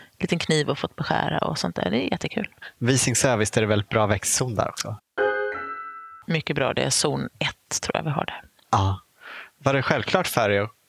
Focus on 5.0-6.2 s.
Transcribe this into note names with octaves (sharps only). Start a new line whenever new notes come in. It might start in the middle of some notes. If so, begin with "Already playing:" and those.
G#4 C5 F#6 G6
E6 B6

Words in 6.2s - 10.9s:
Mycket bra. Det är zon 1 tror jag vi har där. Ja. Var det självklart för dig